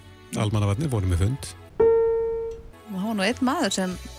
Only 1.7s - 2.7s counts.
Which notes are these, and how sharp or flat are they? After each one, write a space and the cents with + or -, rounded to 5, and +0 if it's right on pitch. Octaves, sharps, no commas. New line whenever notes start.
A#4 -40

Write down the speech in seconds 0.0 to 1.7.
Almannavarnir voru með fund.